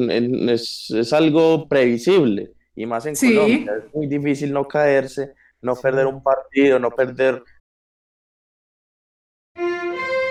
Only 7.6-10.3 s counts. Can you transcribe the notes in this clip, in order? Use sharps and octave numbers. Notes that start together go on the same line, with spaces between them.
F4
C5